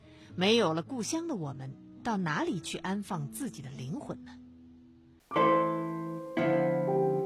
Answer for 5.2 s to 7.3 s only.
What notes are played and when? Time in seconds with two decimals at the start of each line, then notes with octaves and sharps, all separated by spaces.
5.31 D6
5.36 E3 A3 E4 A4 C5 C6
6.37 D3 F3 B3 E4
6.87 G4 G5